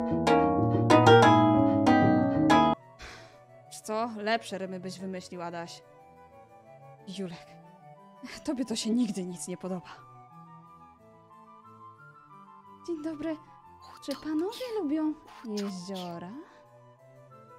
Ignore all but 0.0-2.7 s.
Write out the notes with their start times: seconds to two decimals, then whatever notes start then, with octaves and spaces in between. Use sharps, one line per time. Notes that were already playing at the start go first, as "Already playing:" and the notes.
Already playing: E3 A#3
0.11 E2
0.26 A#3 C#4 D#4
0.42 G2
0.58 A#2
0.74 A#2
0.90 A#2 B3 D#4
1.06 A#2 G4 A#4
1.22 G#2 E4 G#4
1.39 G#2
1.55 C#4
1.70 G#2
1.86 B3 D#4 G4
2.02 B1
2.18 C#4
2.35 D#2
2.50 A#3 E4 G#4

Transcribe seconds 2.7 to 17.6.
Czy co? Lepsze rymy byś wymyślił, Adaś. Julek, tobie to się nigdy nic nie podoba. Dzień dobry. Czy panowie lubią jeziora?